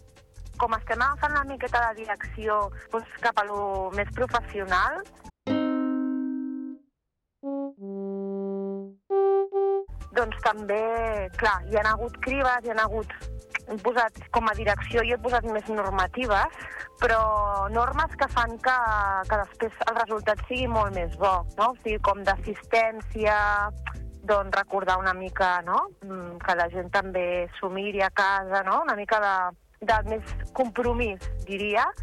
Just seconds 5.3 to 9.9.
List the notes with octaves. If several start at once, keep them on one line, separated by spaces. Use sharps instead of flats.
C4 D#4
C#4
G3
G4
G4